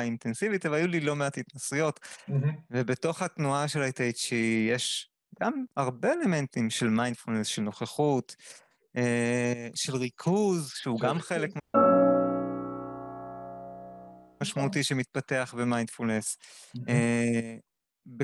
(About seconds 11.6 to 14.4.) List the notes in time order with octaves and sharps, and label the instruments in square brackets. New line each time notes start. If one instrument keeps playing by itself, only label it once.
[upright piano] B1 C#4 C#5 E6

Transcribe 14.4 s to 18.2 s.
משמעותי שמתפתח במיינדפולנס.